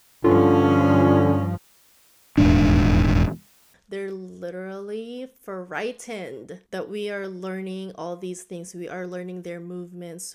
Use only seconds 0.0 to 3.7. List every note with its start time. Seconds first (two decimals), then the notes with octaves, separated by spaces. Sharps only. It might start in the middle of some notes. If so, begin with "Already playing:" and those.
0.24 G2 D3 F3 C#4 F4
2.38 D#1 E2 G#2 D4